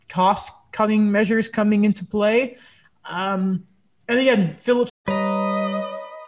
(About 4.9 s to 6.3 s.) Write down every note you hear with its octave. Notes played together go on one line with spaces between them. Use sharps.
G3 B4 C#5 D#5 A#5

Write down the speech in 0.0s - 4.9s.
cost cutting measures coming into play. Um, and again, Phillips